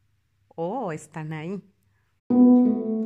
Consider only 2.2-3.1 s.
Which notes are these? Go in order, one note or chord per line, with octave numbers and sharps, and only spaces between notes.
B3
A3